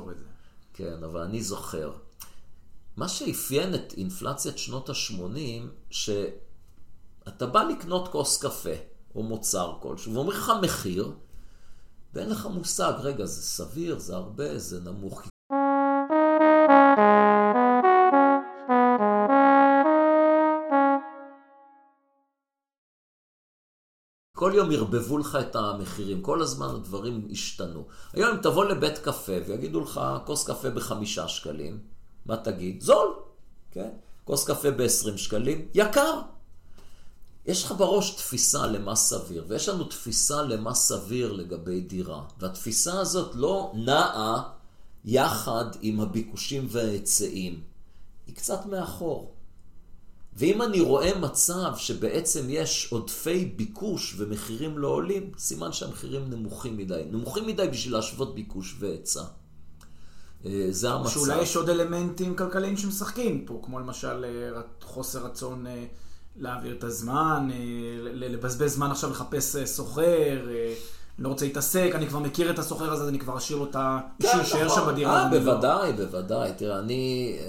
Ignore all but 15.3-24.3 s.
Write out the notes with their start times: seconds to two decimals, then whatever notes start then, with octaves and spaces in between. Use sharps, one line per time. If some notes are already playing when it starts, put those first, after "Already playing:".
15.52 C#4
16.10 D#4
16.39 D#4
16.68 C#4
16.97 G#3
17.54 B3
17.83 F#4
18.12 C#4
18.69 B3
18.98 G#3
19.27 C#4
19.84 D#4
20.71 C#4